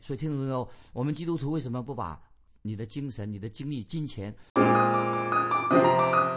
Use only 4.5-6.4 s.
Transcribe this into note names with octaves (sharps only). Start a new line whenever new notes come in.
A#2 G#3 C4 D6
D#6
D6
D6
D#6
D6
C3 F3 C4 D#6
A#5
D6
D#6